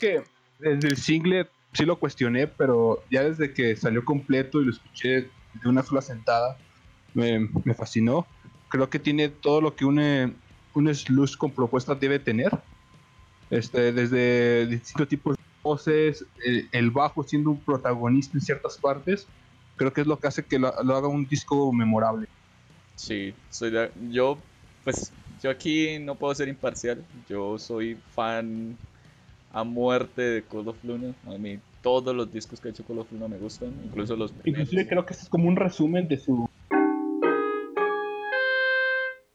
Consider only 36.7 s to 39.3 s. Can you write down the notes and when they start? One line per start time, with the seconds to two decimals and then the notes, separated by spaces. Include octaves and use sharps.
36.71 C#4 D#4 G4
37.22 D4 F4 G#4 A#4
37.77 G#4 G#5 D6
38.32 C5